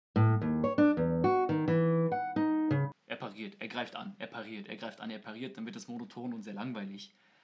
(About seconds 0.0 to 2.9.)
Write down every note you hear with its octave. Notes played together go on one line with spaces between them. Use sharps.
A2
D#2
C#5
D4
E2
F#4
D#3
E3
F#5
D#4
C#3